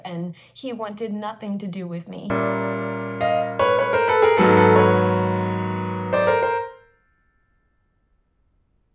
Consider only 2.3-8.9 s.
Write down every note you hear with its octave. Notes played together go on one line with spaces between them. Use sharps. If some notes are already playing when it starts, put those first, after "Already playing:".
Already playing: A#2 G3 A#3 C#4 D5 E5
D#5 F5
B4 C#5
B4 C#5
A#4 C5
A4 B4
G#4 A#4
G#2 D#3 F#3 B3 A4 B4
A4 B4
B4 C#5
C5 D5
A#4 C5
A#4 C5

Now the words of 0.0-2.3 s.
And he wanted nothing to do with me.